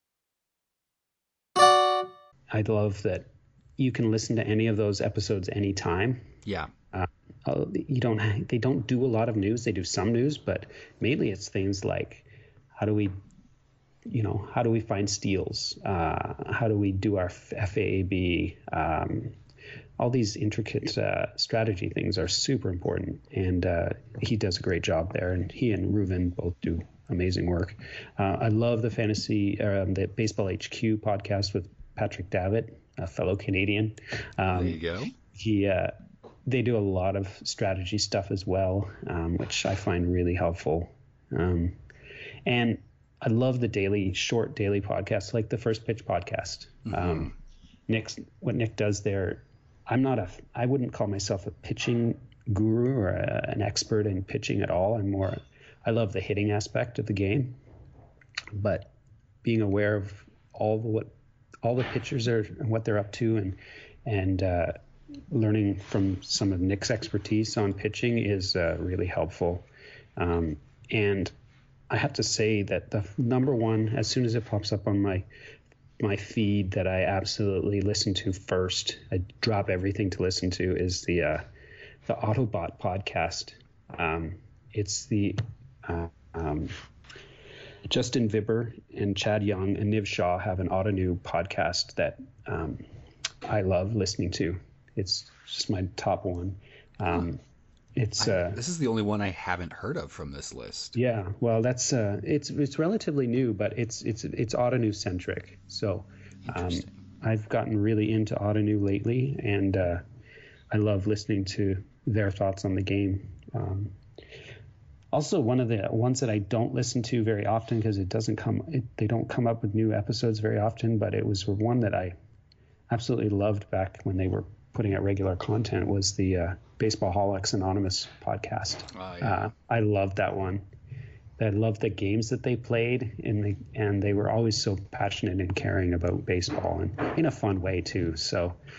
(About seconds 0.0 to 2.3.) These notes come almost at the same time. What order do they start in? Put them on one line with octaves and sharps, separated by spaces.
F#4 D5 F#5